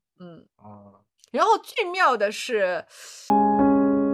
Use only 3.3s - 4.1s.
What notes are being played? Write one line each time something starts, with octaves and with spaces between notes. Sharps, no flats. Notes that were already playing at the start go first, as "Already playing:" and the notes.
Already playing: G#3 C#4 G#5
C#4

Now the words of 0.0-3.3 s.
嗯。啊，然后最妙的是，